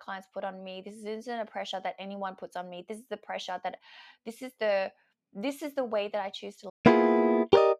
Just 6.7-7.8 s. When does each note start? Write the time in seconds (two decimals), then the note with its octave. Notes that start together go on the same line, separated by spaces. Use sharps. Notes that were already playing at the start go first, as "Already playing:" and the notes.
6.86 A#3 B3 E4 F4 G4 G#4
7.53 G4 A#4 B4 D5 D#5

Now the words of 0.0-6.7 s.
clients put on me. This isn't a pressure that anyone puts on me. This is the pressure that this is the this is the way that I choose to